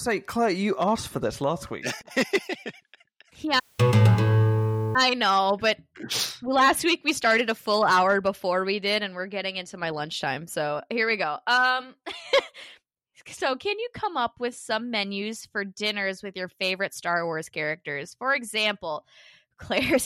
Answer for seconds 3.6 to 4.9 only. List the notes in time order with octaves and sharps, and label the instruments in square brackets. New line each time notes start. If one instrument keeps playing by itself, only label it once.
[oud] B2
A2
F#2
A2